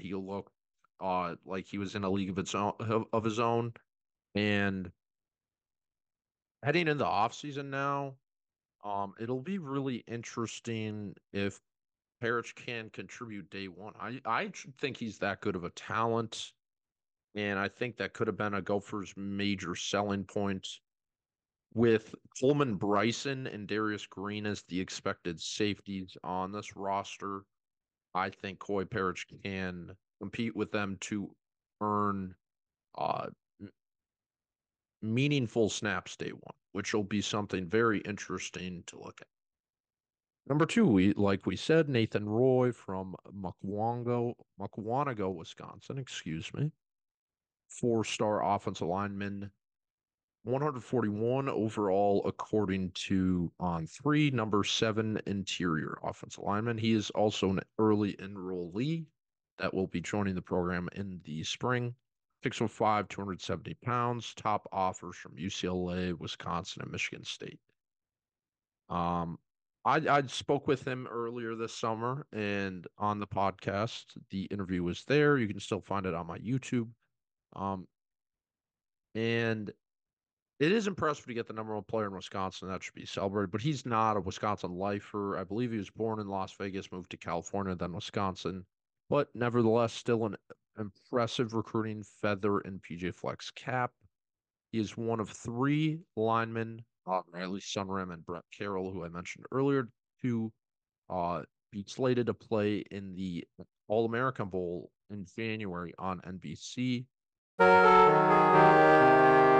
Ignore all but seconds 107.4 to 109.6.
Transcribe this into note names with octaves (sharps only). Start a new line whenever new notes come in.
F#3 A#4
A4
D#3
G#4
D#3 G4
C3